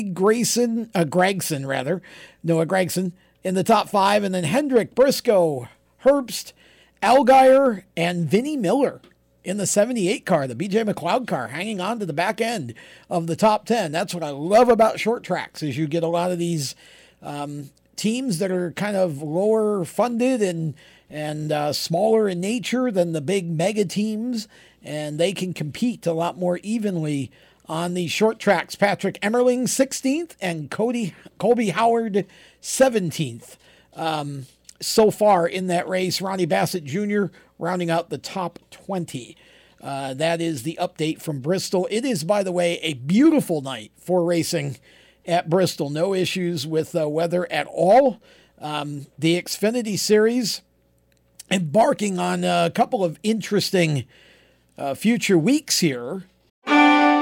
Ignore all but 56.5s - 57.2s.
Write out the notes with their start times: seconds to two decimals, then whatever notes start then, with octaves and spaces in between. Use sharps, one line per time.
56.67 C4 D4 G4 D5 F#5